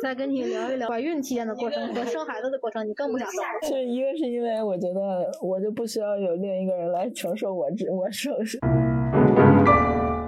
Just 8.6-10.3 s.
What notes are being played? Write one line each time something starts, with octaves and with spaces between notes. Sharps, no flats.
C2 A#2
B2 D3 F#3 G#3 B3
G2 C#3 F3 G#3 B3
D#1 D5 D6 B6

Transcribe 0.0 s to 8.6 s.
再跟你聊一聊怀孕期间的过程和生孩子的过程，你更不想生。就一个是因为我觉得我就不需要有另一个人来承受我这我生